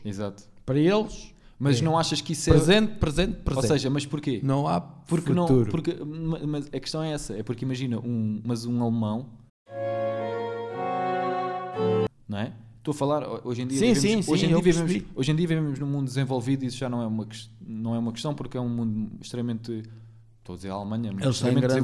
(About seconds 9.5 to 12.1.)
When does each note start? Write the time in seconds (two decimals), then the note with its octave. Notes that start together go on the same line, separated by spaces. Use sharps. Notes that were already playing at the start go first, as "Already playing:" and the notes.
9.70 A2 A3 C#4 F4 C#5
10.21 A#4
10.72 C3 F#3 C4 F#4
11.74 A2 F#3 C4 A4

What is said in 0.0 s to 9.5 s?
Exato. Para eles, Mas É. não achas que isso é. presente, presente, presente. Ou seja, mas porquê? não há Porque futuro. não, porque, ma- mas a questão é essa, é porque imagina um, mas um alemão,